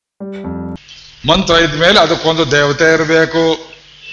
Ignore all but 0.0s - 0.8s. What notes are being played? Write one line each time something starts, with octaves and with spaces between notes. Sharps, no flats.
G3
F2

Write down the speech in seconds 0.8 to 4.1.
ಮಂತ್ರ ಇದ್ಮೇಲೆ ಅದಕ್ಕೊಂದು ದೇವತೆ ಇರಬೇಕು.